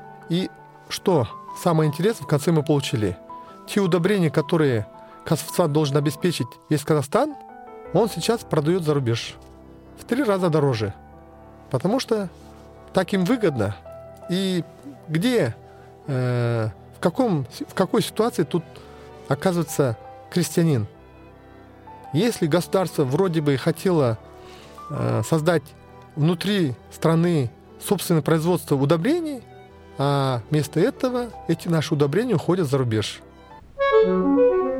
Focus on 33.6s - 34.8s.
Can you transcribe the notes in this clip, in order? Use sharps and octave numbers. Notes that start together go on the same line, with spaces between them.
C#5
A4
F#3
C#4
B4
F#4
C4